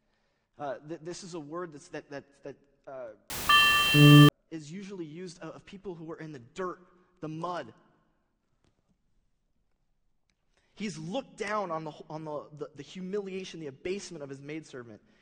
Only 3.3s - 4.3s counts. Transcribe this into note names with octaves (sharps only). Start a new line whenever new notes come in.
D6 A6 G7
D3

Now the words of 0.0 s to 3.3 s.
Uh, th- this is a word that's, that, that, that uh,